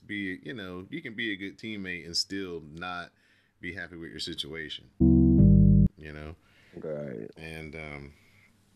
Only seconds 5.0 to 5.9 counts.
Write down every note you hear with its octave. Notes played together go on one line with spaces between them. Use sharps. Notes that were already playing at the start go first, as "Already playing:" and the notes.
Already playing: D2 C#3 F#3 B3 E4
A1 G#2 D#3 G3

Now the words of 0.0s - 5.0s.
Be you know you can be a good teammate and still not be happy with your situation.